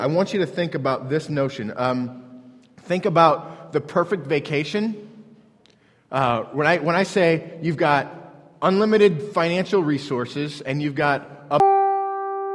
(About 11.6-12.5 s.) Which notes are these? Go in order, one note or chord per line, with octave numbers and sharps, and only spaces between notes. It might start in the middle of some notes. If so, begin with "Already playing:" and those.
Already playing: G4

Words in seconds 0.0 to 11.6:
I want you to think about this notion. Um, think about the perfect vacation. Uh, when, I, when I say you've got unlimited financial resources and you've got a